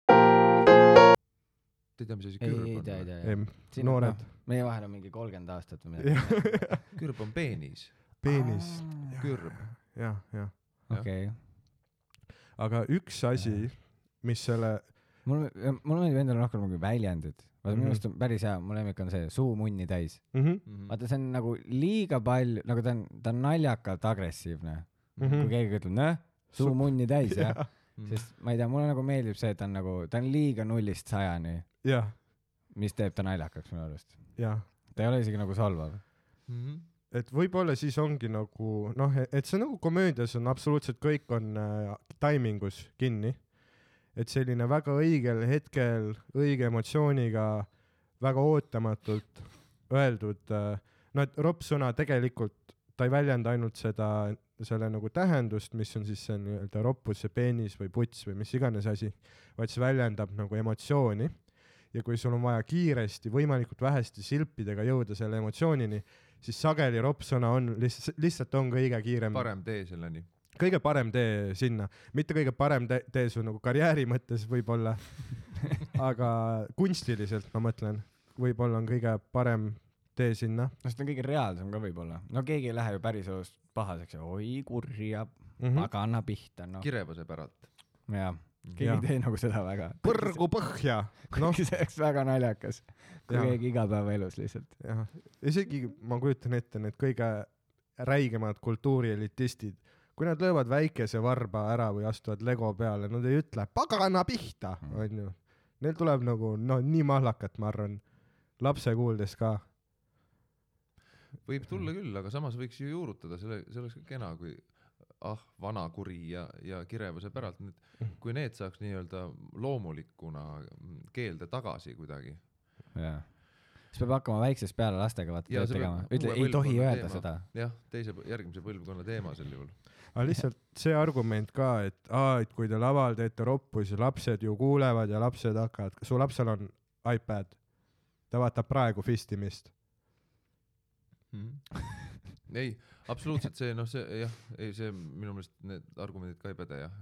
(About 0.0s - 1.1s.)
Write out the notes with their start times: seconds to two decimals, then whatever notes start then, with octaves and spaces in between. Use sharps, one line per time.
0.09 A#2 F3 G4 A#4
0.67 A#2 F3 G#4 C5
0.96 A#4 C#5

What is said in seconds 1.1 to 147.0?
Te ei tea, mis asi kürb ei, on? ei tea, ei tea. noored. meie vahel on mingi kolmkümmend aastat või midagi kürb on peenis peenis. kürb. jah, jah. okei. aga üks asi, mis selle mulle, mulle meeldib endale rohkem nagu väljendid. vaata mm -hmm. minu arust on päris hea, mu lemmik on see suu munni täis mm. -hmm. vaata, see on nagu liiga palju, nagu ta on, ta on naljakalt agressiivne. mm, -hmm. kui keegi ütleb, noh, suu munni täis jah ja. Mm. sest ma ei tea, mulle nagu meeldib see, et ta on nagu, ta on liiga nullist sajani. mis teeb ta naljakaks minu arust. ta ei ole isegi nagu solvav mm. -hmm et võib-olla siis ongi nagu noh, et see nagu komöödias on absoluutselt kõik on äh, taimingus kinni. et selline väga õigel hetkel õige emotsiooniga, väga ootamatult öeldud äh,, no et roppsõna tegelikult ta ei väljenda ainult seda selle nagu tähendust, mis on siis see nii-öelda roppus, see peenis või puts või mis iganes asi, vaid see väljendab nagu emotsiooni. Ja kui sul on vaja kiiresti, võimalikult väheste silpidega jõuda selle emotsioonini, siis sageli roppsõna on lihtsalt, lihtsalt on kõige kiirem. parem tee selleni. kõige parem tee sinna, mitte kõige parem tee, tee su nagu karjääri mõttes võib-olla aga kunstiliselt ma mõtlen, võib-olla on kõige parem tee sinna. no see on kõige reaalsem ka võib-olla, no keegi ei lähe ju päriselus pahaseks ja oi kurja mm, -hmm. aga anna pihta no.. kirevuse päralt. jah, keegi ja. ei tee nagu seda väga. põrgu põhja no.. see oleks väga naljakas, kui ja. keegi igapäevaelus lihtsalt. jah, isegi ma kujutan ette need kõige räigemad kultuurielitistid, kui nad löövad väikese varba ära või astuvad lego peale, nad ei ütle pagana pihta, mhm. onju. Neil tuleb nagu no nii mahlakat, ma arvan, lapse kuuldes ka võib tulla küll, aga samas võiks ju juurutada, selle, see oleks ka kena, kui ah, vana kuri ja, ja kirevuse päralt, need, kui need saaks nii-öelda loomulikuna keelde tagasi kuidagi. jah, siis peab hakkama väiksest peale lastega vaata tööd tegema, ütle, ei tohi öelda teema. seda. jah, teise, järgmise põlvkonna teema sel juhul. aga lihtsalt see argument ka, et aa, et kui te laval teete roppu, siis lapsed ju kuulevad ja lapsed hakkavad, su lapsel on iPad, ta vaatab praegu fistimist mm. ei, absoluutselt see noh, see jah, ei see minu meelest need argumendid ka ei päde jah,